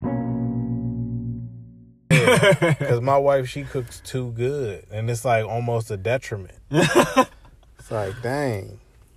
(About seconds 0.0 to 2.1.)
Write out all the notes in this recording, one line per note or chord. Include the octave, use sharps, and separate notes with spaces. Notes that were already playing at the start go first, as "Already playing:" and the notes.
A#1 B2 A#3 C#4